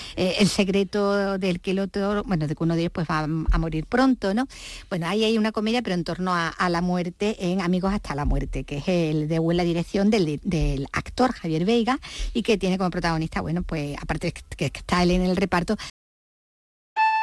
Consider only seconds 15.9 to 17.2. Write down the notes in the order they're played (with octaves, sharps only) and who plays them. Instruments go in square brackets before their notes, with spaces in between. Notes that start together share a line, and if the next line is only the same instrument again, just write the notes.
[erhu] A5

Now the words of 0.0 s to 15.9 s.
eh, el secreto del que el otro, bueno, de que uno de ellos pues va a, a morir pronto, ¿no? Bueno, ahí hay una comedia, pero en torno a, a la muerte en Amigos hasta la muerte, que es el de la dirección del, del actor Javier Veiga y que tiene como protagonista, bueno, pues aparte que está él en el reparto,